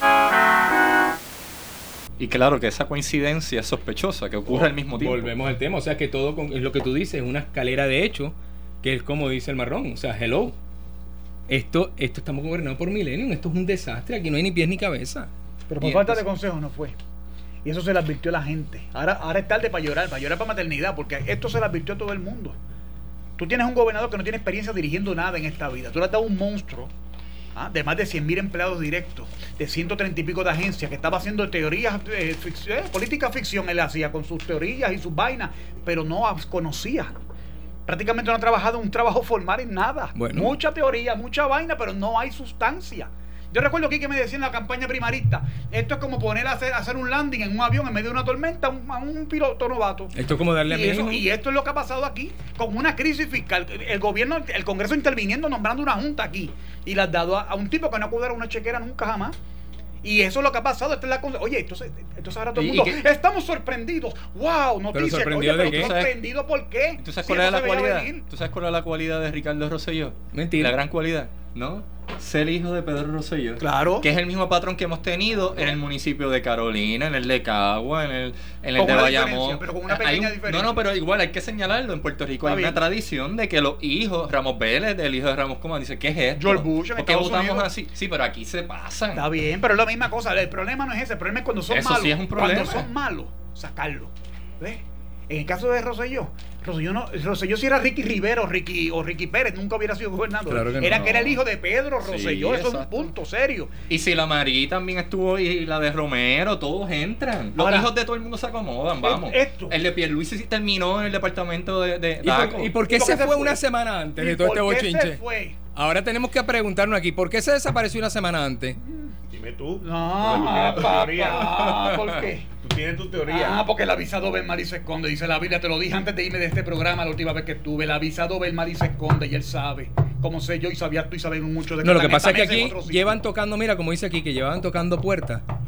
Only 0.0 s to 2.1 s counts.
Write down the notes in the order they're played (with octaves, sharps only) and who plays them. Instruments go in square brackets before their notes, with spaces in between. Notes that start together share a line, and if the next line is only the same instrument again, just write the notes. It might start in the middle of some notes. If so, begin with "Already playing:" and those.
Already playing: [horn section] G#3 C#4 E4 G#4
F#3 A3 C4
E3 C4 D#4 F#4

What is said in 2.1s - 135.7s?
Y claro que esa coincidencia es sospechosa, que ocurre al mismo tiempo. Volvemos al tema, o sea que todo es lo que tú dices, una escalera de hecho, que es como dice el marrón, o sea, hello. Esto, esto estamos gobernados por Millennium, esto es un desastre, aquí no hay ni pies ni cabeza. Pero por falta de consejo no fue. Y eso se le advirtió a la gente. Ahora, ahora es tarde para llorar, para llorar para maternidad, porque esto se le advirtió a todo el mundo. Tú tienes un gobernador que no tiene experiencia dirigiendo nada en esta vida. Tú le has dado un monstruo ¿ah? de más de 100 mil empleados directos, de 130 y pico de agencias, que estaba haciendo teorías, eh, eh, política ficción, él hacía con sus teorías y sus vainas, pero no conocía. Prácticamente no ha trabajado un trabajo formal en nada. Mucha teoría, mucha vaina, pero no hay sustancia. Yo recuerdo aquí que me decía en la campaña primarista, esto es como poner a hacer, hacer un landing en un avión en medio de una tormenta a un, piloto novato. Esto es como darle y, a y esto es lo que ha pasado aquí, con una crisis fiscal. El gobierno, el Congreso interviniendo, nombrando una junta aquí, y la ha dado a, un tipo que no ha una chequera nunca jamás. Y eso es lo que ha pasado. Esta es la Oye, entonces, entonces ahora todo el mundo. Estamos sorprendidos. ¡Wow! Noticias. ¿Sorprendido Oye, pero sorprendido por qué? ¿Tú sabes, cuál es la cualidad? ¿Tú sabes cuál es la cualidad de Ricardo Rosselló? Mentira. La gran cualidad, ¿no? ser hijo de Pedro Rosselló. Claro. Que es el mismo patrón que hemos tenido en el municipio de Carolina, en el de Cagua, en el, en el de Bayamón. Pero con una pequeña diferencia. No, no, pero igual hay que señalarlo. En Puerto Rico hay una tradición de que los hijos, Ramos Vélez, el hijo de Ramos Coma, dice, ¿qué es esto? George Bush, ¿Por qué votamos así? Sí, pero aquí se pasan. Está bien, pero es la misma cosa. El problema no es ese. El problema es cuando son Eso malos. Sí es un problema. Cuando son malos, sacarlo. ¿Ves? En el caso de Rosselló, Rosselló, no, Rosselló si era Ricky Rivero Ricky, o Ricky Pérez, nunca hubiera sido gobernador. era que era el hijo de Pedro Rosselló, eso es un punto serio. Y si la Marí también estuvo y la de Romero, todos entran. Los hijos de todo el mundo se acomodan, vamos. Esto. El de Pierluisi sí terminó en el departamento de, de ¿Y, por, qué se, fue, una semana antes de todo este bochinche? Ahora tenemos que preguntarnos aquí, ¿por qué se desapareció una semana antes? Dime tú. No, ¿por qué? Tienes tu teoría. Ah, porque el avisado ve mal y se esconde. Dice la Biblia, te lo dije antes de irme de este programa la última vez que estuve. El avisado ve mal y se esconde y él sabe. Como sé yo y sabía tú y sabes mucho de No, lo que pasa es que aquí llevan tocando, mira, como dice aquí, que llevaban tocando puertas